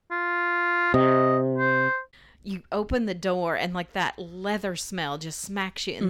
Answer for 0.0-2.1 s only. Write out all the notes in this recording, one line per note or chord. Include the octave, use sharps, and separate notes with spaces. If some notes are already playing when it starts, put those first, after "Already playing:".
F4
C3 D#5
C5